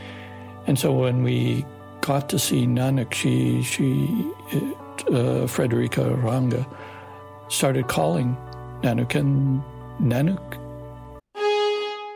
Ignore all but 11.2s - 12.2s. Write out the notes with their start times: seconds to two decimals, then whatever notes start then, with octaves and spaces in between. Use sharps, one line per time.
11.38 G#4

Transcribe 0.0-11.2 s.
And so when we got to see Nanook, she, she uh, Friederike Range, started calling Nanook, and Nanook